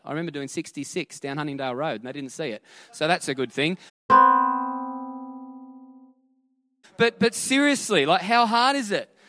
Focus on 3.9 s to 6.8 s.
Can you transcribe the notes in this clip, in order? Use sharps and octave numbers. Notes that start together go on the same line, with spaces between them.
B3 C4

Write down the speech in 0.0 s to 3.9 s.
I remember doing 66 down Huntingdale Road, and they didn't see it. So that's a good thing.